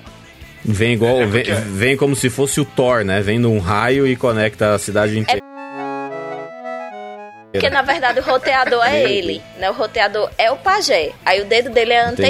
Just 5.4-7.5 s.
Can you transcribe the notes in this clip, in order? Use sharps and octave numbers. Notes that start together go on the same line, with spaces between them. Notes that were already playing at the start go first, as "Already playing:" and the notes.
Already playing: C#4
A5
C#3
F#5
G#5
E3 E5
F#5
E5
B3
E5
G#5
G#3 F#5
G#5
A2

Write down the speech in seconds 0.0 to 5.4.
Vem igual, vem, porque- vem como se fosse o Thor, né? Vem num raio e conecta a cidade É inteira.